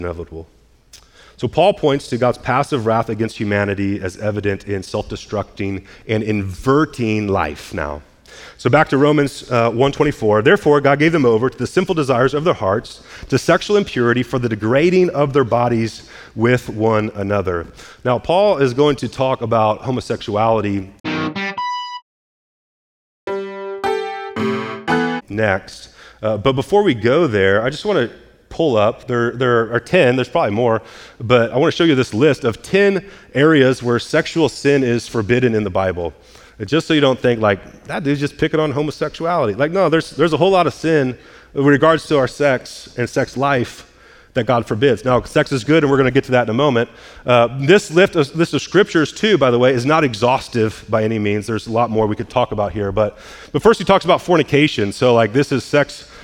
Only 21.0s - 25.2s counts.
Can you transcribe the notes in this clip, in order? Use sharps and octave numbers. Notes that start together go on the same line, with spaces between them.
B1 D#3
G3
B5
G3
G4 A4
A2 C3
E3 B3 A4 F#6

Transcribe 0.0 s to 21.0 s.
inevitable. So Paul points to God's passive wrath against humanity as evident in self destructing and inverting life now. So back to Romans uh, 1:24. Therefore, God gave them over to the sinful desires of their hearts, to sexual impurity, for the degrading of their bodies with one another. Now, Paul is going to talk about homosexuality